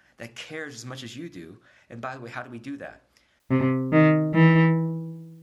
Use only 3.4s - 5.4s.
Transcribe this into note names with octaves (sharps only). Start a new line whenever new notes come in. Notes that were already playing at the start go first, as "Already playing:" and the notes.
C3
D#3
E3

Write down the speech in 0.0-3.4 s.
that cares as much as you do. And by the way, how do we do that?